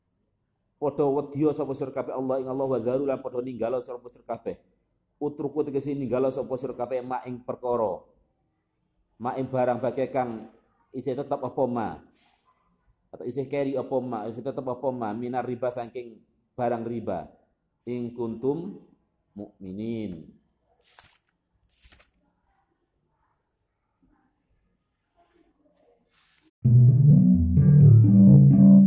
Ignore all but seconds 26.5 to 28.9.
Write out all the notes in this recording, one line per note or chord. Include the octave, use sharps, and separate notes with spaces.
B2 A3
D3
F#3 B3
E2
D3 F#3
A2
G3 D4
C#3
G3 C#4